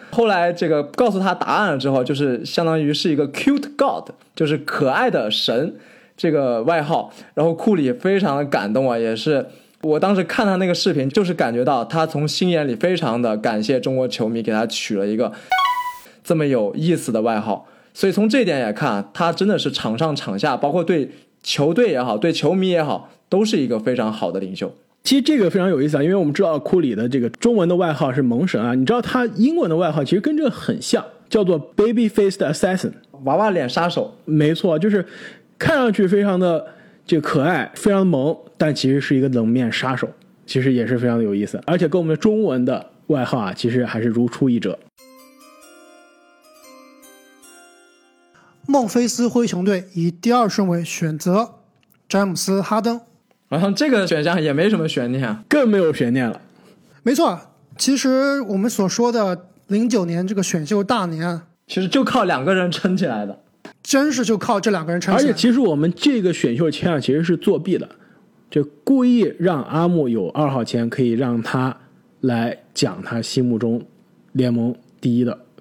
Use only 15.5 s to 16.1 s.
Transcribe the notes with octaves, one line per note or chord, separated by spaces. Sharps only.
F#5
C#6
B5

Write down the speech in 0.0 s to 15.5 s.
后来这个告诉他答案了之后，就是相当于是一个 “cute god”，就是可爱的神 这个外号。然后库里非常的感动啊，也是。我当时看他那个视频，就是感觉到他从心眼里非常的感谢中国球迷给他取了一个